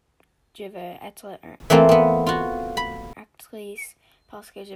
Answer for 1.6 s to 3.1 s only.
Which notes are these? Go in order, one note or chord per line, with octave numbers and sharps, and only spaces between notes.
E3 A3 A#3 C4 F4
B3 C4
F4 F#4
B5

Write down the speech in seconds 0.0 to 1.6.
je veux être une